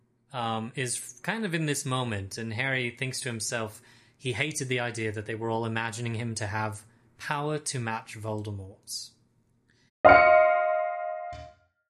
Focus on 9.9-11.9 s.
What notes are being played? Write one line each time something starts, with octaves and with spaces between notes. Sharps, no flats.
D#5 F5 C6 F6 C#7